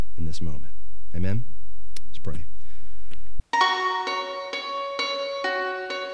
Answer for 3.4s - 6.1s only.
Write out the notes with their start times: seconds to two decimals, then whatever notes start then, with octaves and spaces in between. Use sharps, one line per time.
3.53 A#5
3.61 F#4 C#6
4.07 C#5
4.53 C#5
4.99 C#5
5.44 F#4
5.90 C#5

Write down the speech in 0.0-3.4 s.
in this moment. Amen? Let's pray.